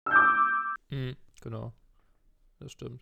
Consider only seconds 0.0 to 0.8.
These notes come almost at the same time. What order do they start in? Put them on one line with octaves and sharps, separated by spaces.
E6 G6 D6